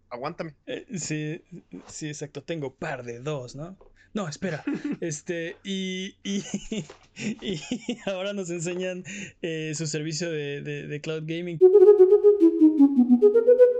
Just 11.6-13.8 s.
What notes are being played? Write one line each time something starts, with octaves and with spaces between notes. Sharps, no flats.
F#4
G#4
F#4
G#4
F#4
G#4
G#4
E4
D#4
C#4
B3
B3
G#4
A#4
B4
B4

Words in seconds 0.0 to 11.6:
aguántame. Eh, sí, sí, exacto. Tengo par de dos, ¿no? No, espera. este, y, y, y ahora nos enseñan eh, su servicio de, de, cloud gaming.